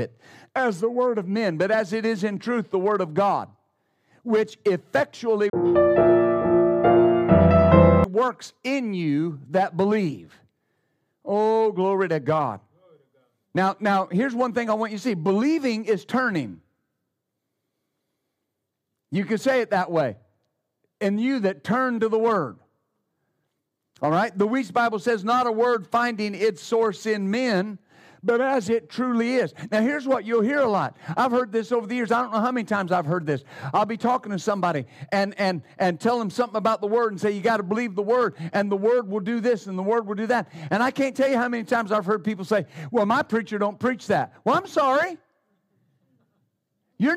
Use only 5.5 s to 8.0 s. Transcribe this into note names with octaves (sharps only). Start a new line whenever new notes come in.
A#2 F3
D5
A#2 F3 E5
A#2 F3
A#2 F3 F5
F2 E3 G3 E5
E5
F2 E3 G3 C5